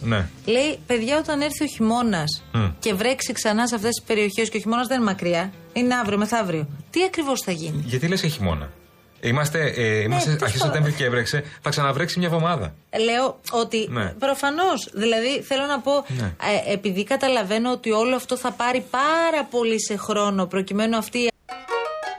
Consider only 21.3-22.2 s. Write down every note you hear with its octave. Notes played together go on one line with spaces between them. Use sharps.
C4 F#5
F#4 A#4 C#5
D#5
G4 F#5 G#5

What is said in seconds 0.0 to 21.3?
Ναι. Λέει, παιδιά, όταν έρθει ο χειμώνας mm. και βρέξει ξανά σε αυτές τις περιοχές και ο χειμώνας δεν είναι μακριά, είναι αύριο μεθαύριο. Τι ακριβώς θα γίνει; Γιατί λες χειμώνα; Είμαστε, ε, είμαστε ναι, αρχές Σεπτέμβρη και έβρεξε. Θα ξαναβρέξει μια εβδομάδα. Λέω ότι ναι. προφανώς. Δηλαδή θέλω να πω, ναι. ε, επειδή καταλαβαίνω ότι όλο αυτό θα πάρει πάρα πολύ σε χρόνο προκειμένου αυτοί οι